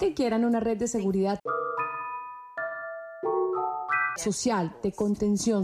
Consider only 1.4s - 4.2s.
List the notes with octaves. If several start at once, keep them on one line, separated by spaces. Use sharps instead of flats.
A#4 B4 E5 D6 D#6 F6
B5 D#6 A6 D#7
E5 D6 F6 A6
F#4 A4 A#4 G5 A#5 C#6
F#5 A5 D#6 E6
D6 E6 F#6 G6 B6 D#7